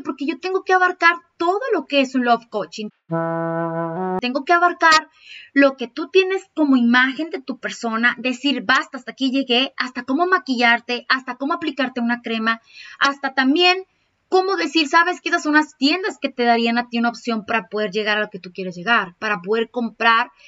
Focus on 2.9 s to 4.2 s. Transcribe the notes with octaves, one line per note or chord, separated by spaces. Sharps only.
E3
F#3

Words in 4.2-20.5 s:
Tengo que abarcar lo que tú tienes como imagen de tu persona, decir, basta, hasta aquí llegué, hasta cómo maquillarte, hasta cómo aplicarte una crema, hasta también cómo decir, sabes que esas son las tiendas que te darían a ti una opción para poder llegar a lo que tú quieres llegar, para poder comprar